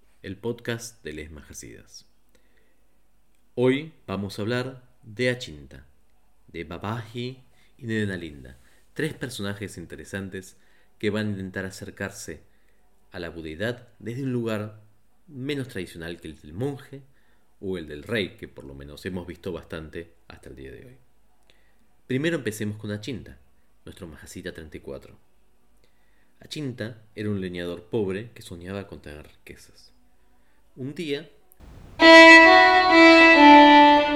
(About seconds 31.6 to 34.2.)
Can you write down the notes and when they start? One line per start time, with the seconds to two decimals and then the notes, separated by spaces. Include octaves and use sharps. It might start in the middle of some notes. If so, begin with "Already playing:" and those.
32.01 E4
32.45 F#4
32.91 E4
33.35 D4